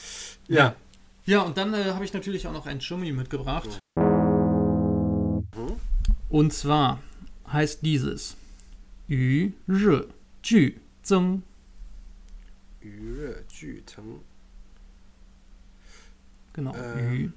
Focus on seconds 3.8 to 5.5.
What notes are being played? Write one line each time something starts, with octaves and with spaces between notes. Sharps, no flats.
E2 G#2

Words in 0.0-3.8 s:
Ja. Ja. Ja, und dann äh, habe ich natürlich auch noch ein Chummi mitgebracht.